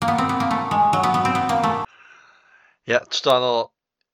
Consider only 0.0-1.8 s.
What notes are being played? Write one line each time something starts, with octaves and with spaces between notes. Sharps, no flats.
A#3
B3
C4
B3
A#3
A3
G#3
F#3
B3
B3
C4
B3
A#3
A3